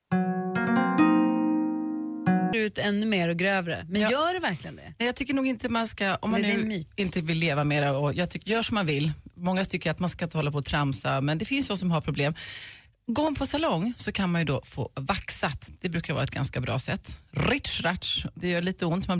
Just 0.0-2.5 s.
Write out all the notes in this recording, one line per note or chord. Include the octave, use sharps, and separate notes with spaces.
F#3
A#3
A#3
C4
D#4
F#3